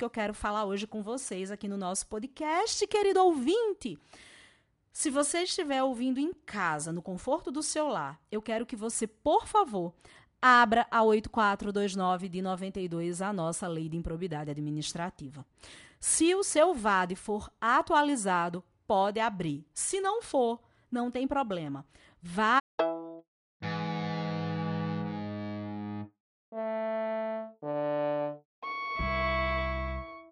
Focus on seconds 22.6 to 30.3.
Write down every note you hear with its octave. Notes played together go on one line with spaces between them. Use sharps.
E3 E4 E5
G#2 E3
A3
D3
C#6
C2 E4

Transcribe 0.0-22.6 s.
eu quero falar hoje com vocês aqui no nosso podcast, querido ouvinte. Se você estiver ouvindo em casa, no conforto do seu lar, eu quero que você, por favor, abra a 8429 de 92 a nossa lei de improbidade administrativa. Se o seu VAD for atualizado, pode abrir. Se não for, não tem problema. Vá